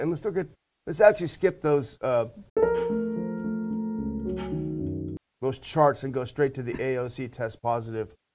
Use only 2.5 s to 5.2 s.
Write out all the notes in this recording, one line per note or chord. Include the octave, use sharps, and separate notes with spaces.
A4
F3 A#4
A3
F3
A3
A3
C#2
F#3
D#3
F#2